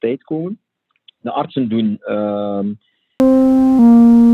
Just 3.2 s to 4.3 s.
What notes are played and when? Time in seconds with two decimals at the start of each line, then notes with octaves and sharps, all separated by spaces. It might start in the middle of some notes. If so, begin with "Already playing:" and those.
Already playing: C4
3.79 A#3